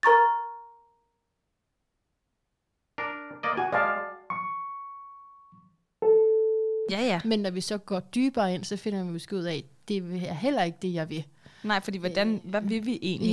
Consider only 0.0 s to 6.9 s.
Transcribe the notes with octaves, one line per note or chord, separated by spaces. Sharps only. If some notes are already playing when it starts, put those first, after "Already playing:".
A#4 A#5 C#6 A6
D4 A#4
A#3 D5 D#5
F#4 G#5
G#3 D5 F5 A5
C#6
A4